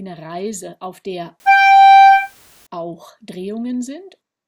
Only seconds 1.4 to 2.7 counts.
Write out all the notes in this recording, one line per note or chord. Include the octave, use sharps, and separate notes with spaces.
G5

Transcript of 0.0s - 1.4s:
eine Reise, auf der